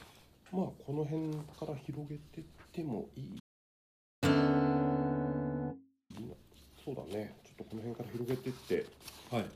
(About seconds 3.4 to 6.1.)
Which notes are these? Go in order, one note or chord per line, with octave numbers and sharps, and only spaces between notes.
D#2 D3 B3 C#4 E5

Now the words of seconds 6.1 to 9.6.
な。そうだね。ちょっとこの辺から広げてって。はい。